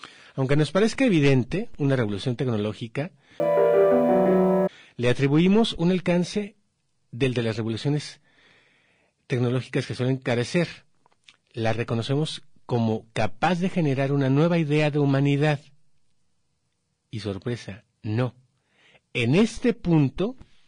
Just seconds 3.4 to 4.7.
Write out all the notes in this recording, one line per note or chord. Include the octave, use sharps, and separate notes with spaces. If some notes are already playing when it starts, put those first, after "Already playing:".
Already playing: E3 A#3 E4 B4 D5
A#4
G4
B3
F#3
F#3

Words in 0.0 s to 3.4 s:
Aunque nos parezca evidente una revolución tecnológica,